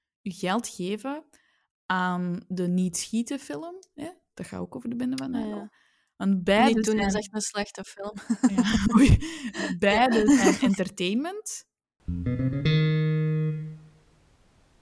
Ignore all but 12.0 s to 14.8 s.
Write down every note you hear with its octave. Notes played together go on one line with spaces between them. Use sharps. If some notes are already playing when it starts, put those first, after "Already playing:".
F2
B2
C3
C#3
D#3